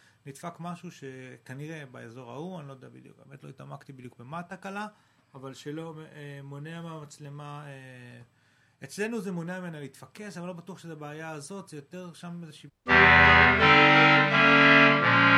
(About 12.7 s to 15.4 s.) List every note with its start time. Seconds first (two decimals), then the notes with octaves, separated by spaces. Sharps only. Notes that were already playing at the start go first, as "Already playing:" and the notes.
12.88 E2 C3 E3 G3 G4
13.23 G#4
13.59 D3 G3 C4 D#4 A4
13.94 A#4
14.30 D3 G3 A#3 C#4 E5
15.01 A#2 F3 G#3 C#4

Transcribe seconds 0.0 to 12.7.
נדפק משהו שכנראה באזור ההוא, אני לא יודע בדיוק, באמת לא התעמקתי בדיוק במה התקלה, אבל שלא מונע מהמצלמה... אצלנו זה מונע ממנה להתפקס, אבל לא בטוח שזה הבעיה הזאת, זה יותר שם איזושהי